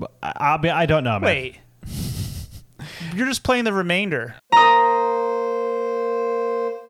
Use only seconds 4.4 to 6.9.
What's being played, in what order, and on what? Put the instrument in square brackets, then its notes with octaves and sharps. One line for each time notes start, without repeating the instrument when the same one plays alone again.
[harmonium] A#3 C5 [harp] A#5 D#6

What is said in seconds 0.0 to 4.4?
I- I'll be. I don't know, man. Wait. You're just playing the remainder.